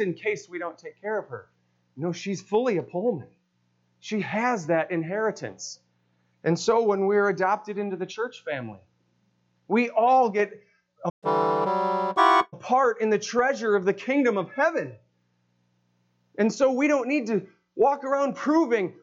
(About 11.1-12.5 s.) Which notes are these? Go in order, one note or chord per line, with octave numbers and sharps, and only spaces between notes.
D3 E3 G3
F#3 G3
E4 F4 G4 F#5 C#6